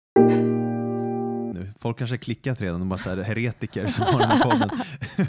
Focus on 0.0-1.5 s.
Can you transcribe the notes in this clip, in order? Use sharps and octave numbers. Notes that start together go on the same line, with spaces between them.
A#2 A#3 D#4 G4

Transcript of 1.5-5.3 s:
nu. Folk kanske har klickat redan, de bara så här heretiker som har den här podden.